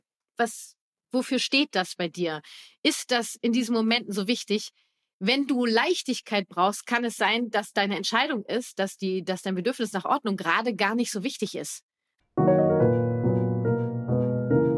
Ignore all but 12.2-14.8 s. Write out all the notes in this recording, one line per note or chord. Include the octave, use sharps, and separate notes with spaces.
D#3 F#3 A#3 F#4
C#5
D#5
A#4
A#2 A#3 B4
A#2 F#3 B3
B2 A#3 A#4
B2 G#3 B3
C#3 E3 A#3 A#4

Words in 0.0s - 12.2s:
was, wofür steht das bei dir? Ist das in diesen Momenten so wichtig? Wenn du Leichtigkeit brauchst, kann es sein, dass deine Entscheidung ist, dass die, dass dein Bedürfnis nach Ordnung gerade gar nicht so wichtig ist.